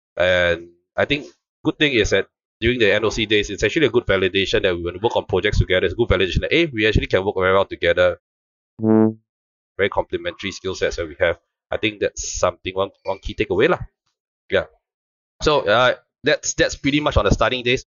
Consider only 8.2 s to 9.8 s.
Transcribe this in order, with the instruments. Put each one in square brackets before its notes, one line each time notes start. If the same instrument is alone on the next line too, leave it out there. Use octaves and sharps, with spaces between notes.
[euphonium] A2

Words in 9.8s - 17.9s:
very complementary skill sets that we have. I think that's something one one key takeaway lah. Yeah. So uh, that's that's pretty much on the starting days.